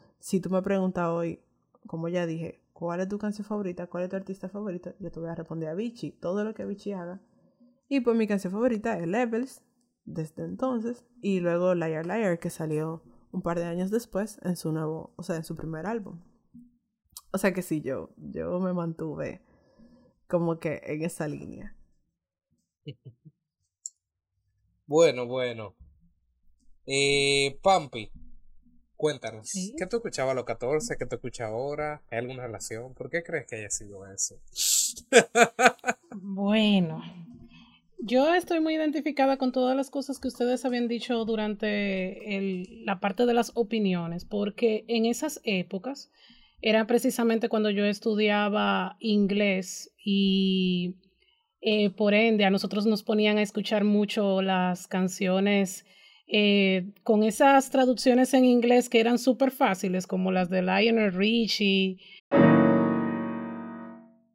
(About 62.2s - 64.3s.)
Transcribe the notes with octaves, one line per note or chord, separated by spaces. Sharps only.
A2 D#3 F#3 A#3 C#4 F#4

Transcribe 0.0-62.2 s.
si tú me preguntas hoy, como ya dije, ¿cuál es tu canción favorita? ¿Cuál es tu artista favorito? Yo te voy a responder a Vichy, todo lo que Vichy haga. Y pues mi canción favorita es Levels, desde entonces, y luego Liar Liar, que salió un par de años después en su nuevo, o sea, en su primer álbum. O sea que sí, yo, yo me mantuve como que en esa línea. Bueno, bueno. Eh, Pampi, cuéntanos, ¿qué tú escuchabas a los 14? ¿Qué tú escuchas ahora? ¿Hay alguna relación? ¿Por qué crees que haya sido eso? bueno, yo estoy muy identificada con todas las cosas que ustedes habían dicho durante el, la parte de las opiniones, porque en esas épocas era precisamente cuando yo estudiaba inglés y eh, por ende a nosotros nos ponían a escuchar mucho las canciones eh, con esas traducciones en inglés que eran súper fáciles, como las de Lionel Richie,